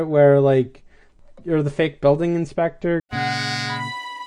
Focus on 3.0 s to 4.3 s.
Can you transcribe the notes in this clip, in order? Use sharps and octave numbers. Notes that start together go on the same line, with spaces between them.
A#2 C#3 G#3 F#5
B5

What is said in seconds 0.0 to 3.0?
where like you're the fake building inspector